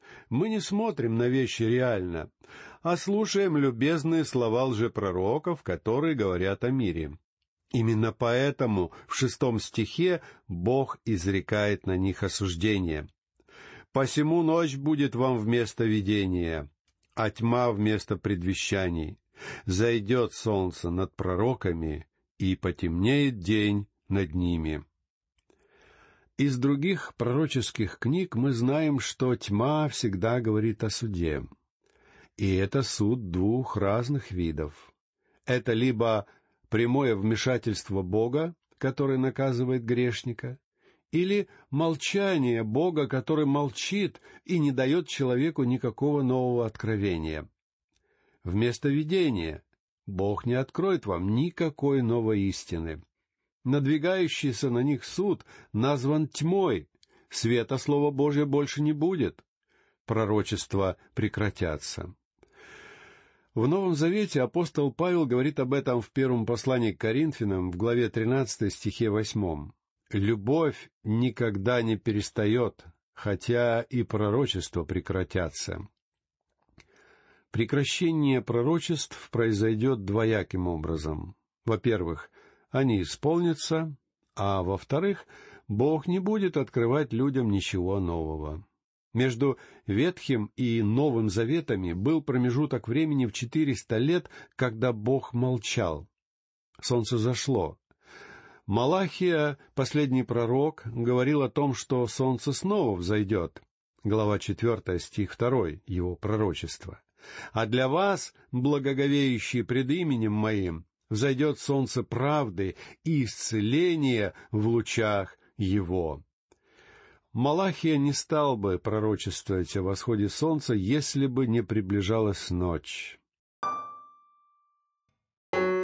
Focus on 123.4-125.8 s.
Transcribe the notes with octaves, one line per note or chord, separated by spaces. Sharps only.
D6
F#3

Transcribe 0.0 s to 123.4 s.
Мы не смотрим на вещи реально, а слушаем любезные слова лжепророков, которые говорят о мире. Именно поэтому в шестом стихе Бог изрекает на них осуждение. «Посему ночь будет вам вместо видения, а тьма вместо предвещаний. Зайдет солнце над пророками, и потемнеет день над ними. Из других пророческих книг мы знаем, что тьма всегда говорит о суде. И это суд двух разных видов. Это либо прямое вмешательство Бога, который наказывает грешника, или молчание Бога, который молчит и не дает человеку никакого нового откровения. Вместо видения Бог не откроет вам никакой новой истины. Надвигающийся на них суд назван тьмой, света Слова Божье больше не будет, пророчества прекратятся. В Новом Завете апостол Павел говорит об этом в первом послании к Коринфянам в главе 13 стихе 8. «Любовь никогда не перестает, хотя и пророчества прекратятся». Прекращение пророчеств произойдет двояким образом. Во-первых, они исполнятся, а во-вторых, Бог не будет открывать людям ничего нового. Между Ветхим и Новым Заветами был промежуток времени в четыреста лет, когда Бог молчал. Солнце зашло. Малахия, последний пророк, говорил о том, что солнце снова взойдет. Глава четвертая, стих второй, его пророчество. А для вас, благоговеющие пред именем моим, взойдет солнце правды и исцеления в лучах его. Малахия не стал бы пророчествовать о восходе солнца, если бы не приближалась ночь.